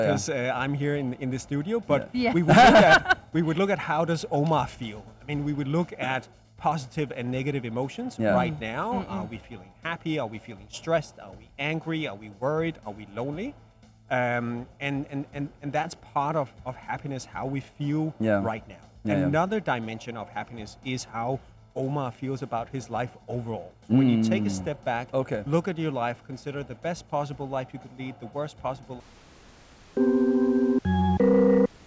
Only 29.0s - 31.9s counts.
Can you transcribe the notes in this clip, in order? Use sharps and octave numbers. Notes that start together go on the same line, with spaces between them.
B3 C4 G4
F2 F#3 G#5
G3 C4 A#4 B4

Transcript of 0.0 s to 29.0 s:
because uh, I'm here in, in the studio, but Yeah. we would look at we would look at how does Omar feel. I mean, we would look at positive and negative emotions Yeah. right now. Are we feeling happy? Are we feeling stressed? Are we angry? Are we worried? Are we lonely? Um, and, and, and, and that's part of, of happiness, how we feel Yeah. right now. Yeah, yeah. Another dimension of happiness is how Omar feels about his life overall. So when you take a step back, Mm. Okay. look at your life, consider the best possible life you could lead, the worst possible